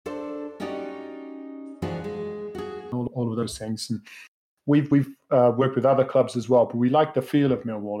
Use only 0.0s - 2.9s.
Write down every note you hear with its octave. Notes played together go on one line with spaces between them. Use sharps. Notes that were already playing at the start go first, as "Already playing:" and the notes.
D4 A4 C5
C#4 D#4 F#4 G4 D5 D#5
E3 F3 G#3 D4 F#4 G#4
G#3
F#4 G#4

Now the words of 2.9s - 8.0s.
all all of those things. And we've we've uh, worked with other clubs as well, but we like the feel of Millwall.